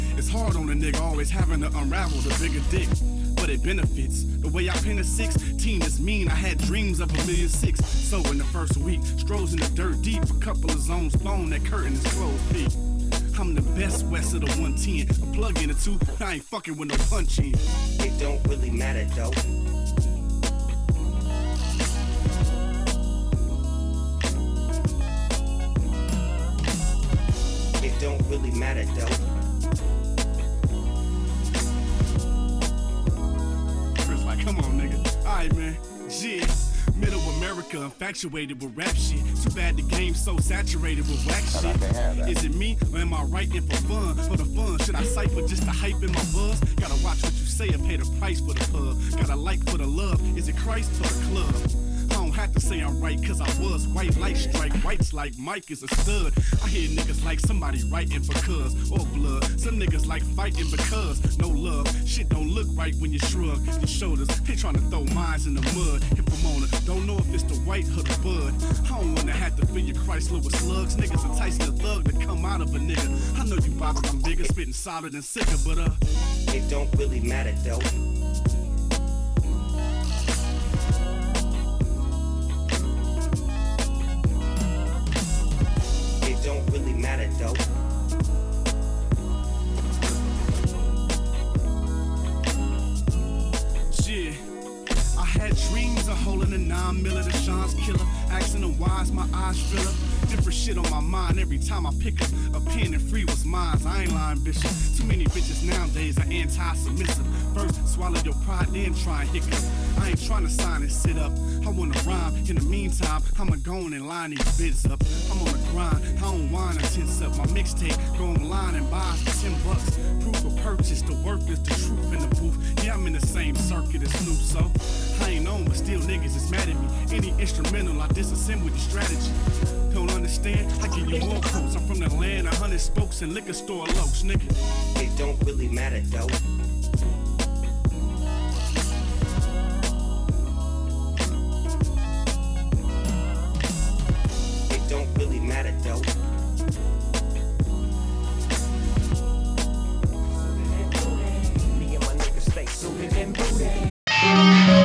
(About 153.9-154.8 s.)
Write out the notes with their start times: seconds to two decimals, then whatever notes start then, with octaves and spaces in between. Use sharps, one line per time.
154.08 D#5 A5
154.22 F#3 G4
154.36 D#4
154.51 G3 B3
154.67 B1 F#2 G#3 C#5